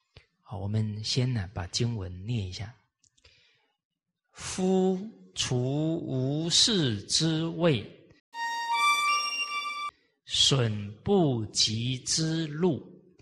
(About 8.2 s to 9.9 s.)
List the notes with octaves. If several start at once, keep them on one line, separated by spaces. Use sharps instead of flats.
A#5
D6
F7
D6